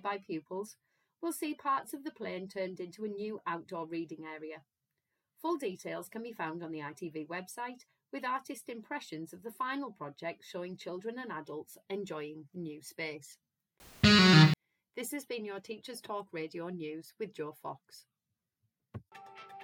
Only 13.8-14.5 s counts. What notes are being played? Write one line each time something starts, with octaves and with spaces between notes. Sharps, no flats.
G#3
F#3
D#3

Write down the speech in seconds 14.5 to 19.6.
This has been your Teachers Talk Radio News with Joe Fox.